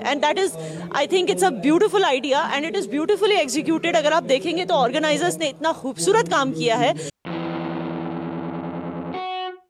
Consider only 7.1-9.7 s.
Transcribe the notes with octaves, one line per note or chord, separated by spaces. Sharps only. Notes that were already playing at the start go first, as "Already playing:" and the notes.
F2 E3
F#4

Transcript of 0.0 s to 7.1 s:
And that is I think it's a beautiful idea and it is beautifully executed اگر آپ دیکھیں گے تو آرگنائزرس نے اتنا خوبصورت کام کیا ہے.